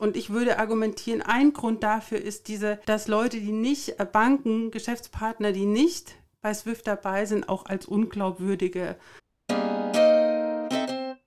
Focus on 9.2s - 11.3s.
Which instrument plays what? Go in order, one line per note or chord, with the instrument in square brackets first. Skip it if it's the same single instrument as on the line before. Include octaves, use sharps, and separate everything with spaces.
[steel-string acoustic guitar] G3 A#3 B3 C#4 D#4 G#4
A#3 D#4 A4 A#4 C5 D#5
C4 D#4 A4 E5
C4 C5